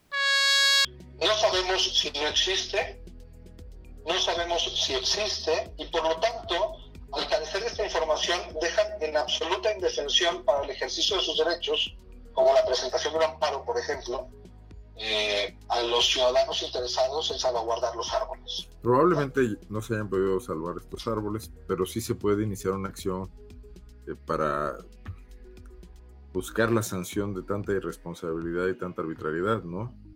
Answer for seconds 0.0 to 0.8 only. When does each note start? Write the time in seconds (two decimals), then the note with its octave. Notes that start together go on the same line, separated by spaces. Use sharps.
0.14 C#5